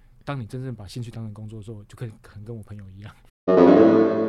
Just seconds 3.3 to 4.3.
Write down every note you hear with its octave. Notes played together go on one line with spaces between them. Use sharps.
F#2
F2
G2
A2